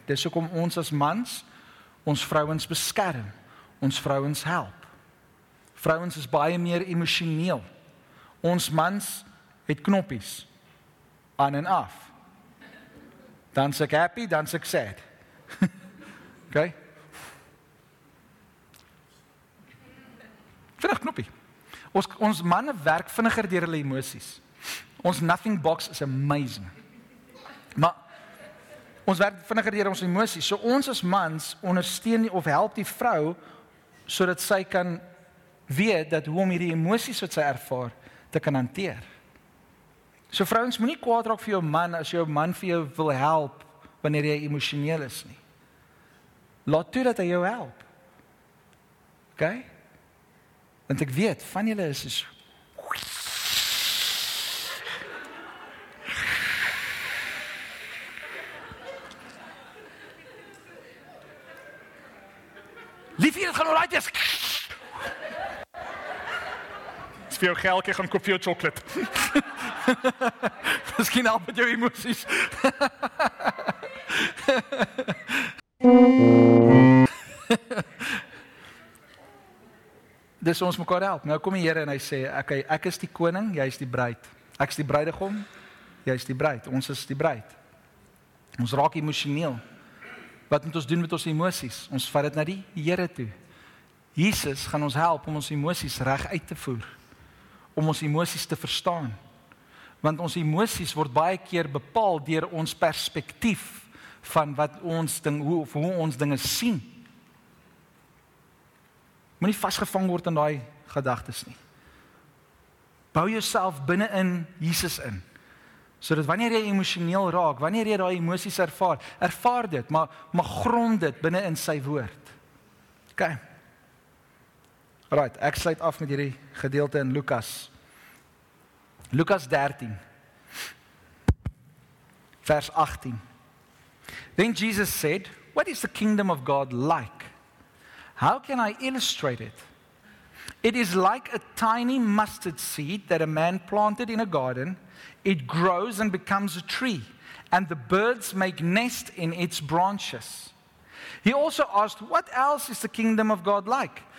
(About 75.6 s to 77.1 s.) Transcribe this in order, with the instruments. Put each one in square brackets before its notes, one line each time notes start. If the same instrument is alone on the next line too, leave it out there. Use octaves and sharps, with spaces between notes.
[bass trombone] B3 [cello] C4
[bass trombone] A#2
[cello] C3